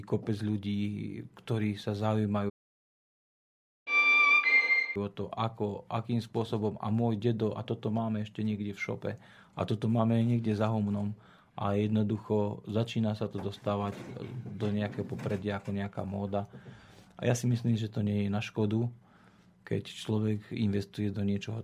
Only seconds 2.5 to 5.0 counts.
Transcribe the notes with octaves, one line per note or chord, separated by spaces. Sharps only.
D6
C7